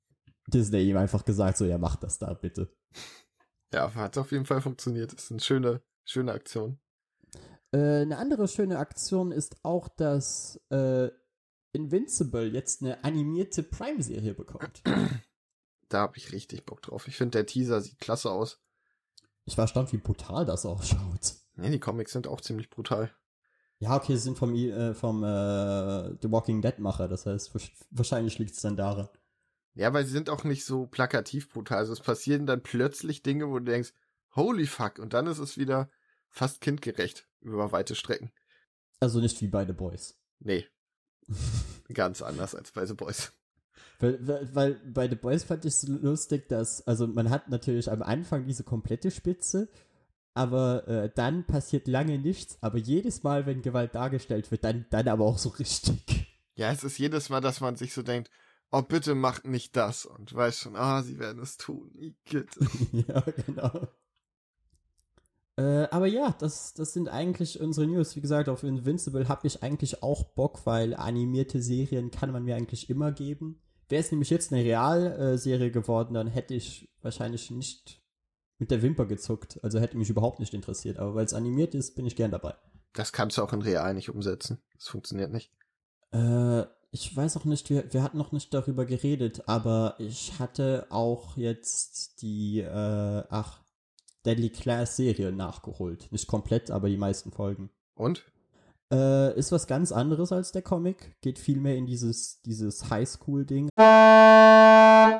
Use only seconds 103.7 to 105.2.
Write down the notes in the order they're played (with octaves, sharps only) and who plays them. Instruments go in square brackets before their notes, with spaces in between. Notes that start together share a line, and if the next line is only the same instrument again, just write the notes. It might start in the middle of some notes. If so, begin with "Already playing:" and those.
[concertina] A3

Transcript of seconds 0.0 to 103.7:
Disney ihm einfach gesagt, so, ja, mach das da bitte. Ja, hat auf jeden Fall funktioniert. Das ist eine schöne, schöne Aktion. Äh, eine andere schöne Aktion ist auch, dass äh, Invincible jetzt eine animierte Prime-Serie bekommt. Da habe ich richtig Bock drauf. Ich finde, der Teaser sieht klasse aus. Ich war erstaunt, wie brutal das ausschaut. Nee, die Comics sind auch ziemlich brutal. Ja, okay, sie sind vom, äh, vom äh, The Walking Dead Macher, das heißt, wahrscheinlich liegt es dann daran. Ja, weil sie sind auch nicht so plakativ brutal. Also es passieren dann plötzlich Dinge, wo du denkst, holy fuck, und dann ist es wieder fast kindgerecht über weite Strecken. Also nicht wie bei The Boys. Nee. Ganz anders als bei The Boys. Weil, weil, weil bei The Boys fand ich es lustig, dass, also man hat natürlich am Anfang diese komplette Spitze, aber äh, dann passiert lange nichts, aber jedes Mal, wenn Gewalt dargestellt wird, dann, dann aber auch so richtig. Ja, es ist jedes Mal, dass man sich so denkt, oh bitte macht nicht das und weiß schon, ah, sie werden es tun. Bitte. ja, genau. Äh, aber ja, das, das sind eigentlich unsere News. Wie gesagt, auf Invincible habe ich eigentlich auch Bock, weil animierte Serien kann man mir eigentlich immer geben. Wäre es nämlich jetzt eine Realserie geworden, dann hätte ich wahrscheinlich nicht mit der Wimper gezuckt. Also hätte mich überhaupt nicht interessiert. Aber weil es animiert ist, bin ich gern dabei. Das kannst du auch in real nicht umsetzen. Das funktioniert nicht. Äh, ich weiß auch nicht, wir, wir hatten noch nicht darüber geredet, aber ich hatte auch jetzt die, äh, ach, Deadly Class Serie nachgeholt. Nicht komplett, aber die meisten Folgen. Und? Äh, ist was ganz anderes als der Comic, geht viel mehr in dieses, dieses Highschool-Ding